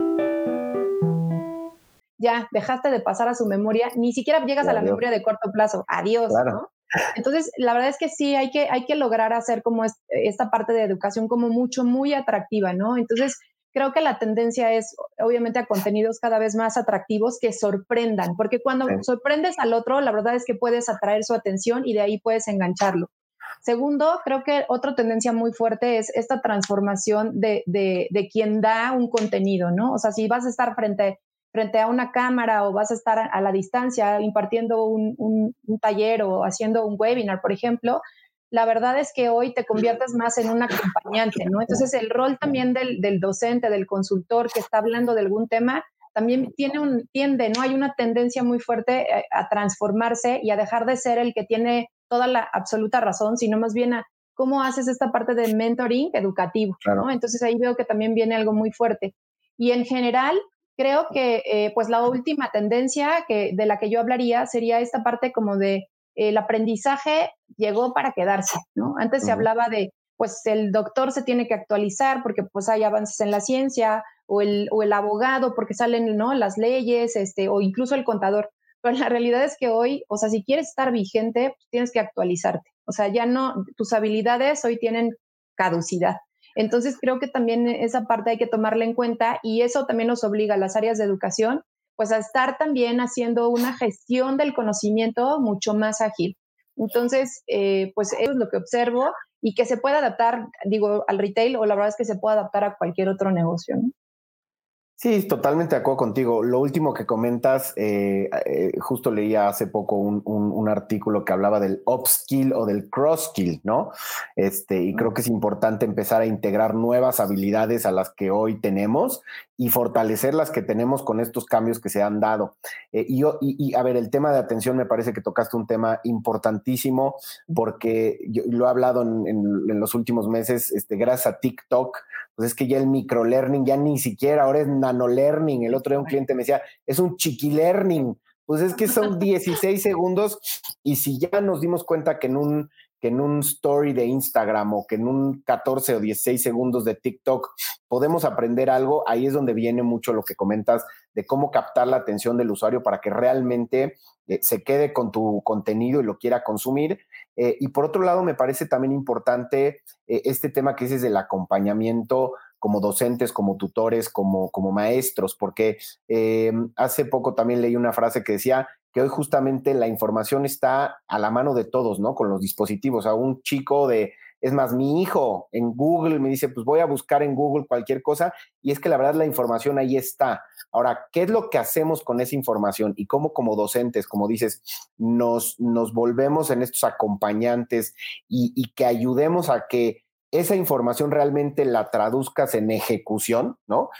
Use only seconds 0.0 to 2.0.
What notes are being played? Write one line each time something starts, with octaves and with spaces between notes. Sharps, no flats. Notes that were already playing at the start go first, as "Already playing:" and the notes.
Already playing: E4 G4
D5
B3
G4
E3
E4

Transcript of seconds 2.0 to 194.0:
ya dejaste de pasar a su memoria, ni siquiera llegas a la memoria de corto plazo. Adiós, ¿no? Entonces, la verdad es que sí, hay que, hay que lograr hacer como esta parte de educación como mucho, muy atractiva, ¿no? Entonces, creo que la tendencia es obviamente a contenidos cada vez más atractivos que sorprendan, porque cuando sorprendes al otro, la verdad es que puedes atraer su atención y de ahí puedes engancharlo. Segundo, creo que otra tendencia muy fuerte es esta transformación de, de, quien da un contenido, ¿no? O sea, si vas a estar frente, frente a una cámara o vas a estar a la distancia impartiendo un, un, taller o haciendo un webinar, por ejemplo, la verdad es que hoy te conviertes más en un acompañante, ¿no? Entonces, el rol también del, del docente, del consultor que está hablando de algún tema, también tiene un, tiende, ¿no? Hay una tendencia muy fuerte eh, a transformarse y a dejar de ser el que tiene toda la absoluta razón, sino más bien a cómo haces esta parte de mentoring educativo, ¿no? Entonces ahí veo que también viene algo muy fuerte. Y en general, creo que eh, pues la última tendencia que, de la que yo hablaría sería esta parte como de el aprendizaje llegó para quedarse, ¿no? Antes se hablaba de, pues el doctor se tiene que actualizar porque pues hay avances en la ciencia, o el, o el abogado porque salen, ¿no? Las leyes, este, o incluso el contador. Pero la realidad es que hoy, o sea, si quieres estar vigente, pues tienes que actualizarte. O sea, ya no, tus habilidades hoy tienen caducidad. Entonces creo que también esa parte hay que tomarla en cuenta y eso también nos obliga a las áreas de educación, pues a estar también haciendo una gestión del conocimiento mucho más ágil. Entonces, eh, pues eso es lo que observo y que se puede adaptar, digo, al retail o la verdad es que se puede adaptar a cualquier otro negocio. ¿no? Sí, totalmente de acuerdo contigo. Lo último que comentas, eh, eh, justo leía hace poco un, un, artículo que hablaba del upskill o del cross-skill, ¿no? Este, y creo que es importante empezar a integrar nuevas habilidades a las que hoy tenemos y fortalecer las que tenemos con estos cambios que se han dado. Eh, y, yo, y, a ver, el tema de atención me parece que tocaste un tema importantísimo porque yo lo he hablado en, en, en los últimos meses, este, gracias a TikTok, pues es que ya el microlearning ya ni siquiera, ahora es nanolearning. El otro día un cliente me decía, es un chiquilearning. Pues es que son 16 segundos y si ya nos dimos cuenta que en un que en un story de Instagram o que en un 14 o 16 segundos de TikTok podemos aprender algo, ahí es donde viene mucho lo que comentas de cómo captar la atención del usuario para que realmente eh, se quede con tu contenido y lo quiera consumir. Eh, y por otro lado, me parece también importante eh, este tema que dices del acompañamiento como docentes, como tutores, como, como maestros, porque hace poco también leí una frase que decía que hoy justamente la información está a la mano de todos, ¿no? Con los dispositivos. A un chico de, es más, mi hijo en Google me dice, pues voy a buscar en Google cualquier cosa y es que la verdad la información ahí está. Ahora, ¿qué es lo que hacemos con esa información y cómo como docentes, como dices, nos, nos volvemos en estos acompañantes y, y que ayudemos a que esa información realmente la traduzcas en ejecución, ¿no?